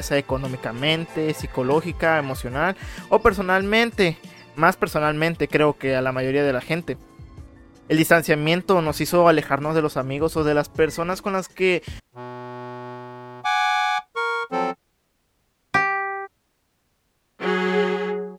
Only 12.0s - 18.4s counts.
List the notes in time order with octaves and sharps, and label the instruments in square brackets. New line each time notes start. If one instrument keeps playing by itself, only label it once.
[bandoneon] B2
F#5 G#5 D6
A#4 C#6
F3 F#3 C4 A4
[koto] G4
[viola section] F#3 G#4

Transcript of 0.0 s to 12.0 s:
sea económicamente, psicológica, emocional o personalmente. Más personalmente creo que a la mayoría de la gente. El distanciamiento nos hizo alejarnos de los amigos o de las personas con las que